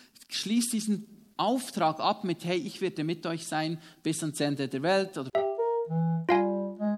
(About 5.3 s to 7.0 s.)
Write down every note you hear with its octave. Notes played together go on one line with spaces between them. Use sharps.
G4 E5
A#4
E3
G3 F4 F5 G#5
G#3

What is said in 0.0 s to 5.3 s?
schließt diesen Auftrag ab mit, hey, ich werde mit euch sein bis ans Ende der Welt oder